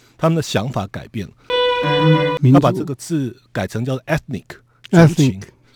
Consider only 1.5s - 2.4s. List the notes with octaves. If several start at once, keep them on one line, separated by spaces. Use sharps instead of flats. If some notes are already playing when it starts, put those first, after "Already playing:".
Already playing: B4
D3 B4
D#3
D3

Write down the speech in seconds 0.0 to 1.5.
他们的想法改变了，